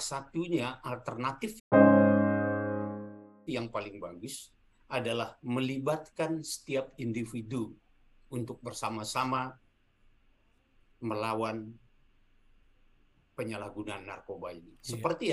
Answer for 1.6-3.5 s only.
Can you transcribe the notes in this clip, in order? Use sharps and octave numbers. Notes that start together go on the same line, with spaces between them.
G#2 C#4 C5 D#5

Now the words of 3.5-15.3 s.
yang paling bagus adalah melibatkan setiap individu untuk bersama-sama melawan penyalahgunaan narkoba ini. Iya. Seperti